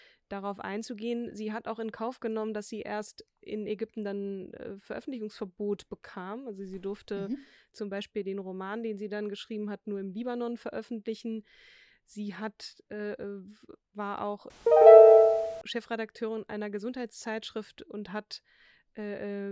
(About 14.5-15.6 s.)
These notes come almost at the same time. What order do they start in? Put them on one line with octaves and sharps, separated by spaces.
A#4 D#5 G5 A4 E5